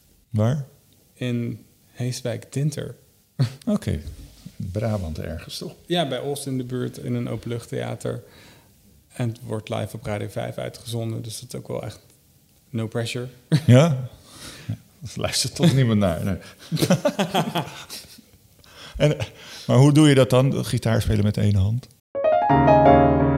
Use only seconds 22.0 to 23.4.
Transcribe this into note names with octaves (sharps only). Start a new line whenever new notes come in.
C#5
D#5
F5
G#5
D#2 C#3 F5 A#5
D#5 G#5
D#2 C#3 C#5 F5
C#3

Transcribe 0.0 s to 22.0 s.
Waar? in Heeswijk Tinter. Oké, Brabant ergens toch? Ja, bij Os in de buurt in een openluchttheater. En het wordt live op Radio 5 uitgezonden, dus dat is ook wel echt no pressure. Ja? Dat luistert toch niemand naar. Nee. en, maar hoe doe je dat dan, gitaar spelen met één hand?